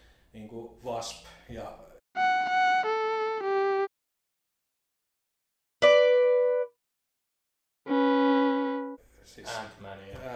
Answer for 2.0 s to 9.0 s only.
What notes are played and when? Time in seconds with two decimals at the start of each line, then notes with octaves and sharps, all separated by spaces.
2.18 F#5
2.50 F#5
2.87 A4
3.44 G4
5.82 B4 D5
7.87 C#4 B4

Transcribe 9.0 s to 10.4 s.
siis Ant-Man ja...